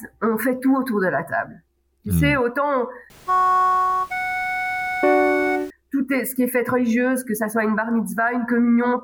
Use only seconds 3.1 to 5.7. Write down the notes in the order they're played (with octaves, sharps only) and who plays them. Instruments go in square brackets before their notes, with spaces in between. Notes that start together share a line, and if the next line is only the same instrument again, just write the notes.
[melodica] F#4
F#5
[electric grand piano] D4 F#4 D5